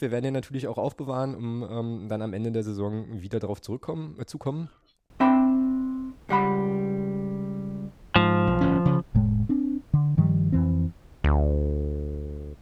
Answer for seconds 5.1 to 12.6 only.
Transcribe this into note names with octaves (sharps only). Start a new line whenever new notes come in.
C4 D4 E5 G5 B5
C#2 G3 F#5 B5
G#2 F3
B1
G1 A2 C#4
C#3
F1 A2 G#3
C4 D4
D3
G2 D#3 F3 G3
F2 E3 C4
D2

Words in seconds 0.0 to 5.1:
Wir werden den natürlich auch aufbewahren, um ähm, dann am Ende der Saison wieder darauf zurückkommen, äh, zu kommen.